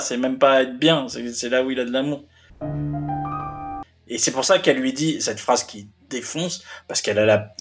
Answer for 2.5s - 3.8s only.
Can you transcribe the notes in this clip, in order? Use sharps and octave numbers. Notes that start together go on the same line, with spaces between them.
D2 D3 D#5
F5
G5
D6
D#6
D6